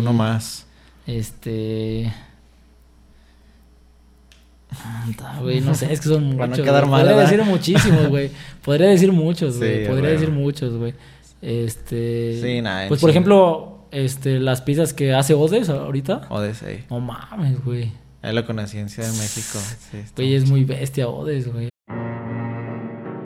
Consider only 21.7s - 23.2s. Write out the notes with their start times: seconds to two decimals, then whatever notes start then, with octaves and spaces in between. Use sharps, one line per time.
21.90 F2 A#2 C#3 F#3 A#3 C#4
22.28 F2 A#2 C#3 F#3 A#3 C#4
22.67 C3 D#3 F#3 A3
23.05 C3 D#3 F#3 A3